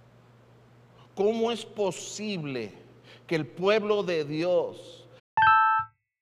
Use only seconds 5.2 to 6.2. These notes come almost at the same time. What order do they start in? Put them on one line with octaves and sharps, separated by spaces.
A5 G6 E6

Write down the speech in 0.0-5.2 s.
¿Cómo es posible que el pueblo de Dios,